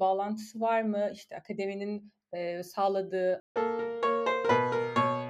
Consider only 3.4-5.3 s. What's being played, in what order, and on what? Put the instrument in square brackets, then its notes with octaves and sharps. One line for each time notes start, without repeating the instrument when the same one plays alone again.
[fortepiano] A#3 A4
A#4
A#3 C#5
C5
A#4
B2 B4
A#4
B2 C#5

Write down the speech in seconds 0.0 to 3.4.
bağlantısı var mı? İşte akademinin e, sağladığı